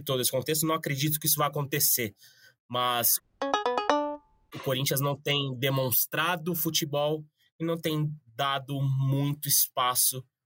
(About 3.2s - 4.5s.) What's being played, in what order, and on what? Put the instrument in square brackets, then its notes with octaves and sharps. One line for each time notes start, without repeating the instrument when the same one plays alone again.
[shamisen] C#4
G#4
B3
G#4
D4